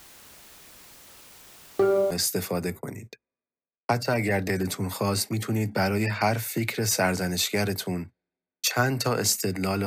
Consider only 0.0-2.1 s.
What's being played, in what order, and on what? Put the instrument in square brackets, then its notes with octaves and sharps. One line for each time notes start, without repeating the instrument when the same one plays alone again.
[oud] G3 [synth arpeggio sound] G4 D6 F6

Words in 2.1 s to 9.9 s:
استفاده کنید. حتی اگر دلتون خواست می‌تونید برای هر فکر سرزنشگرتون چند تا استدلال